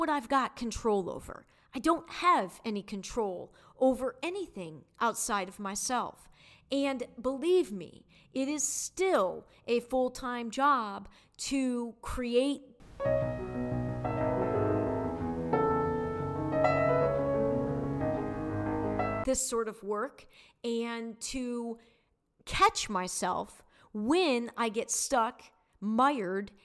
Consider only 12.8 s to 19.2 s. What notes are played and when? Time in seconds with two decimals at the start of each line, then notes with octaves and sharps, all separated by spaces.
13.00 C#5
13.05 B1 D#5
13.22 B1
13.39 F#3
13.55 B2
13.71 B1
13.88 B1
14.04 G#1 E5
14.16 G#1 D#5
14.29 B4
14.37 F#3 A4
14.54 G#2 G#4
14.70 G#1
14.86 G#1
15.03 E2
15.20 E2
15.36 E3
15.52 C#3 A4
15.69 E2
15.85 E2
16.02 F#1
16.19 F#1
16.36 D#3
16.52 F#2 D#5
16.64 F#1 E5
16.77 D#5
16.85 F#1 B4
17.01 C#2 C#5
17.18 C#4
17.26 C#5
17.34 A3
17.50 B2
17.67 C#2
17.83 C#4
18.00 G#1 D#5
18.17 G#3
18.33 D#3
18.50 G#2
18.66 G#1
18.83 G#3
18.99 E5